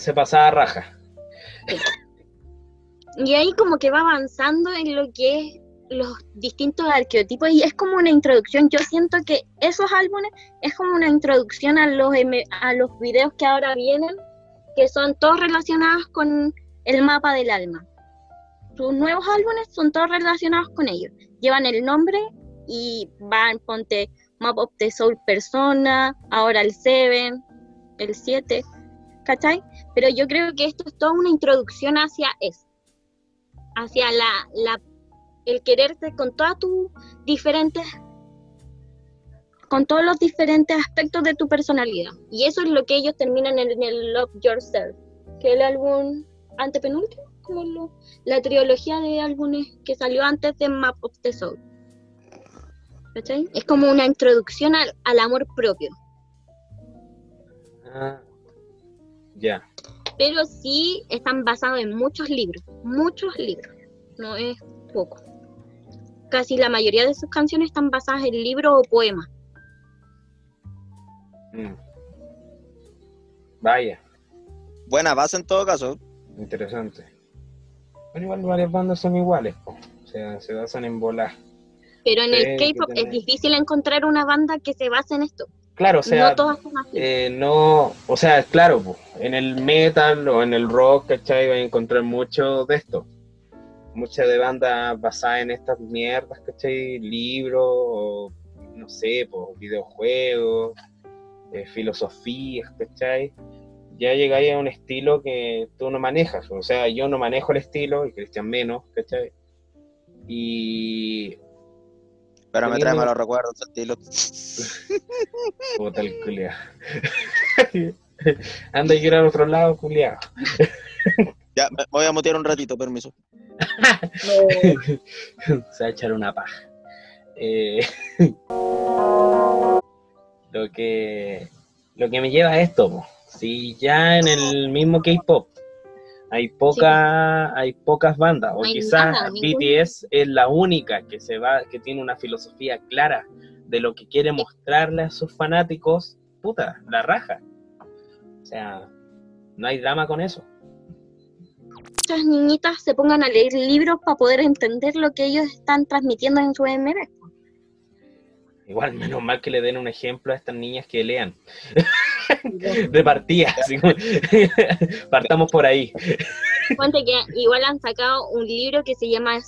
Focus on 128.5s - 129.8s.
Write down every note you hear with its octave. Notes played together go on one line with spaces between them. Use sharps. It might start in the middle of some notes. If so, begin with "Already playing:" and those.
Already playing: F#3 A#3
B2
A#3
B2 G#3
G#3
B2 A#3
F#3 A#3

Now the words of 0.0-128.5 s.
se pasaba raja. Y ahí como que va avanzando en lo que es los distintos arqueotipos y es como una introducción. Yo siento que esos álbumes es como una introducción a los, a los videos que ahora vienen, que son todos relacionados con el mapa del alma. Sus nuevos álbumes son todos relacionados con ellos. Llevan el nombre y van, ponte Map of the Soul Persona, ahora el 7, el 7, ¿cachai? Pero yo creo que esto es toda una introducción hacia eso, hacia la, la el quererte con todas tus diferentes, con todos los diferentes aspectos de tu personalidad. Y eso es lo que ellos terminan en el Love Yourself, que es el álbum antepenúltimo, como lo- la trilogía de álbumes que salió antes de Map of the Soul. ¿Cachai? Es como una introducción al, al amor propio. Ah, ya. Pero sí están basados en muchos libros, muchos libros. No es poco. Casi la mayoría de sus canciones están basadas en libros o poemas. Mm. Vaya, Buena base en todo caso. interesante. Pero igual varias bandas son iguales, po. o sea, se basan en volar. Pero en el K-pop es difícil encontrar una banda que se base en esto. Claro, o sea, no todas son así. eh, no, o sea, claro, en el metal o en el rock, ¿cachai? Vas a encontrar mucho de esto. Muchas de bandas basadas en estas mierdas, ¿cachai? Libros, o, no sé, po, videojuegos, eh, filosofías, ¿cachai? Ya llegáis a un estilo que tú no manejas. O sea, yo no manejo el estilo, y Cristian menos, ¿cachai? Y Pero me trae malos recuerdos, estilo. Puta el culiao. Anda y ir al otro lado, culiao. Ya, me voy a mutear un ratito, permiso. Se va a echar una paja. Eh,